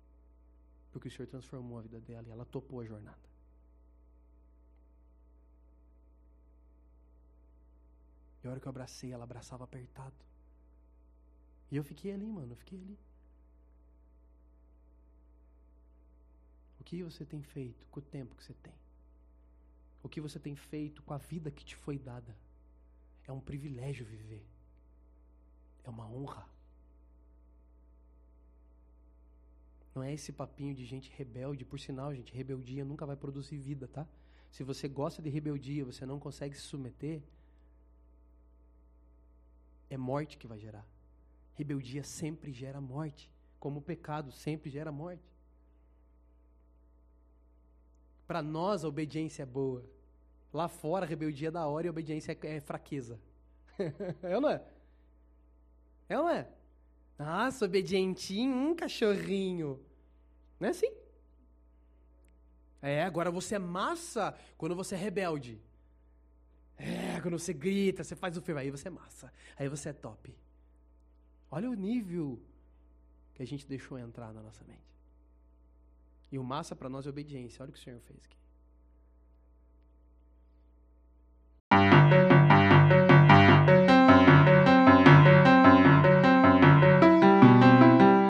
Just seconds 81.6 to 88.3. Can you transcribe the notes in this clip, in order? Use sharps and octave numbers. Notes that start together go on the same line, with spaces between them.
G2
G1
F#3
G1
G2
G1
F#3
G1
G2
G1
F#3
C4
F#2
G1
F#3
C4
F#2
G1
F#3
C4
F#2
G1
F#3
C4
F#2
G1
F#3
E4
G3
B2
C4
E4
G3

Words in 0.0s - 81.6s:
Porque o Senhor transformou a vida dela e ela topou a jornada. E a hora que eu abracei, ela abraçava apertado. E eu fiquei ali, mano, eu fiquei ali. O que você tem feito com o tempo que você tem? O que você tem feito com a vida que te foi dada? É um privilégio viver. É uma honra. Não é esse papinho de gente rebelde. Por sinal, gente, rebeldia nunca vai produzir vida, tá? Se você gosta de rebeldia, você não consegue se submeter, é morte que vai gerar. Rebeldia sempre gera morte, como o pecado sempre gera morte. Para nós a obediência é boa. Lá fora a rebeldia é da hora e a obediência é, é fraqueza. é ou não é? É ou não é? Nossa, obedientinho, um cachorrinho. Não é assim? É, agora você é massa quando você é rebelde. É, quando você grita, você faz o filme, aí você é massa. Aí você é top. Olha o nível que a gente deixou entrar na nossa mente. E o massa para nós é obediência. Olha o que o Senhor fez aqui.